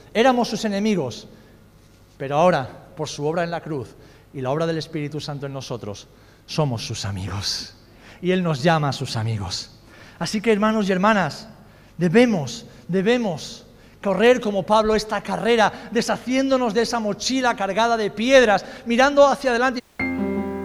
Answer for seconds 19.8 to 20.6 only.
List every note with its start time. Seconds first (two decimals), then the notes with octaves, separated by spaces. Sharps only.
19.99 F2 C7
20.18 G3
20.37 G3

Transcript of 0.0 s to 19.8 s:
Éramos sus enemigos, pero ahora, por su obra en la cruz y la obra del Espíritu Santo en nosotros, somos sus amigos. Y Él nos llama a sus amigos. Así que hermanos y hermanas, debemos, debemos correr como Pablo esta carrera, deshaciéndonos de esa mochila cargada de piedras, mirando hacia adelante.